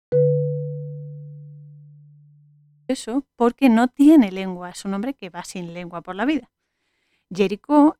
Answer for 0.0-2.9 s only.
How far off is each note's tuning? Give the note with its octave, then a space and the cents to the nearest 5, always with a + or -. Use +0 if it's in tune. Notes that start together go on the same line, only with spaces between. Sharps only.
D3 +0 B4 +0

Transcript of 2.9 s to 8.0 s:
eso porque no tiene lengua, es un hombre que va sin lengua por la vida. Jericho